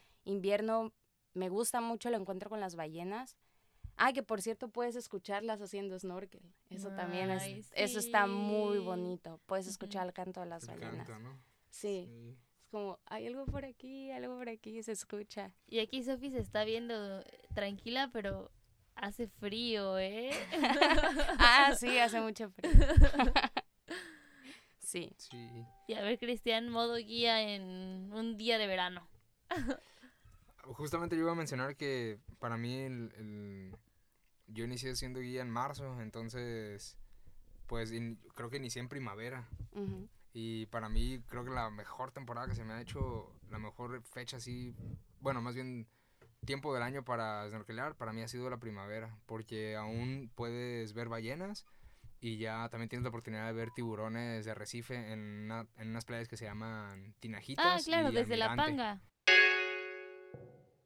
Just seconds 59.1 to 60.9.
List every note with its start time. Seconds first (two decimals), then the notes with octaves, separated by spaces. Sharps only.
59.27 F#4 G#4 C#5 G#5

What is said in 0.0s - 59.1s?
Invierno me gusta mucho el encuentro con las ballenas. Ah, que por cierto puedes escucharlas haciendo snorkel. Eso también es, eso está muy bonito. Puedes escuchar el canto de las El ballenas. canto, ¿no? Sí, Sí. es como, hay algo por aquí, algo por aquí, se escucha. Y aquí Sofi se está viendo tranquila, pero hace frío, ¿eh? Ah, sí, hace mucho frío. sí. Sí. y a ver, Cristian, modo guía en un día de verano. Justamente yo iba a mencionar que para mí el, el- yo inicié siendo guía en marzo, entonces pues in- creo que inicié en primavera. Y para mí creo que la mejor temporada que se me ha hecho, la mejor fecha así, bueno, más bien tiempo del año para snorkelar, para mí ha sido la primavera, porque aún puedes ver ballenas y ya también tienes la oportunidad de ver tiburones de arrecife en, una- en unas playas que se llaman Tinajitas. Ah, claro, y desde La. Panga.